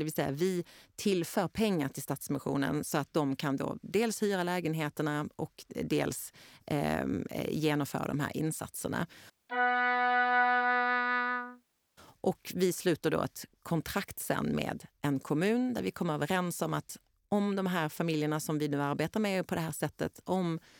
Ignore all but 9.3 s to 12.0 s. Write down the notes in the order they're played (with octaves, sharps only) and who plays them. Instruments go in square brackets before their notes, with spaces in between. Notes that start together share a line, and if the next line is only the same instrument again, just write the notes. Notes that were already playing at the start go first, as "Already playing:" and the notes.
[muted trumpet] B3 [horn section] B4 F#5